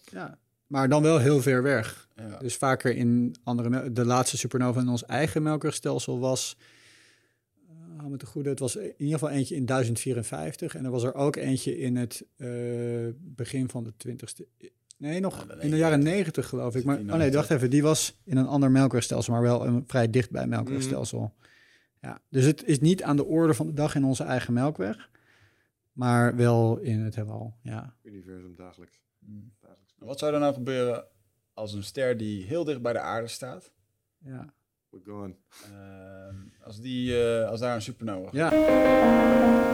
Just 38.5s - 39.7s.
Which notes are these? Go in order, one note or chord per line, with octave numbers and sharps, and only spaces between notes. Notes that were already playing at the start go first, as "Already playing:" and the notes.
D#4
C4
C4
A#3
A#3
C4
A#3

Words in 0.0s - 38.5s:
ja. Maar dan wel heel ver weg. Ja. Dus vaker in andere... De laatste supernova in ons eigen melkwegstelsel was... Uh, hou me te goede, het was in ieder geval eentje in 1054. En er was er ook eentje in het eh, begin van de 20ste... Nee, nog Ja, in de jaren 90 geloof ik. Maar, die oh nee, wacht even. Die was in een ander melkwegstelsel, maar wel een vrij dichtbij melkwegstelsel. Ja, dus het is niet aan de orde van de dag in onze eigen melkweg. Maar wel in het heelal, ja. Universum dagelijks. Hmm. Wat zou er nou gebeuren als een ster die heel dicht bij de aarde staat, ja. We're going. ehm, als, die, eh, als daar een supernova Ja.